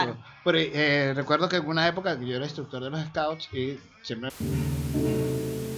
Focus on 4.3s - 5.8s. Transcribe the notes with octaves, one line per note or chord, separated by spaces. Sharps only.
D#2 C#3 A3
C3 F#3 A3 D#4 F#4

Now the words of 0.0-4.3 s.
cantar. Pero eh, recuerdo que en una época yo era instructor de los scouts y siempre